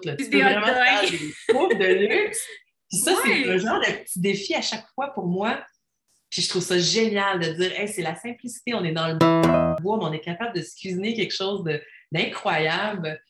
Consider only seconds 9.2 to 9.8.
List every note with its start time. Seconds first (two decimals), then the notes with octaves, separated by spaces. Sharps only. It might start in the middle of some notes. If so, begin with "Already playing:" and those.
9.21 E3 E5
9.43 E2
9.49 E5
9.54 D#5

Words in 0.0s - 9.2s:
Là. Tu peux vraiment faire des de luxe. Puis ça, c'est un genre de petit défi à chaque fois pour moi. Puis je trouve ça génial de dire, hey, c'est la simplicité, on est dans le